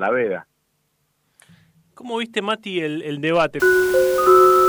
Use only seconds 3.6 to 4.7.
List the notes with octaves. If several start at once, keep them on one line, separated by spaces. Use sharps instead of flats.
F#4 F#6
C5
D#6
F#4 E6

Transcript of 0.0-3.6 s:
la veda. ¿Cómo viste, Mati, el, debate,